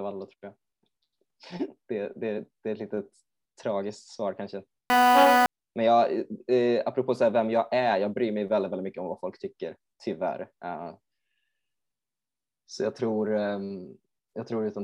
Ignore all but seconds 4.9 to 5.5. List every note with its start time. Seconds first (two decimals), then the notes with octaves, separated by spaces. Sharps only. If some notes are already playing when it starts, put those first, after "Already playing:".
Already playing: B3
5.16 C#4
5.25 B3